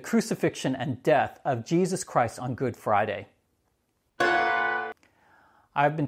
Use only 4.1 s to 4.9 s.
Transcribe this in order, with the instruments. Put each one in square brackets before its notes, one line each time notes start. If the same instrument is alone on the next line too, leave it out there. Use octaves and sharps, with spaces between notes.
[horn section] A#2 B4 [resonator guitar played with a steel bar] F4 [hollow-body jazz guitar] A4 C#5 [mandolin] F#5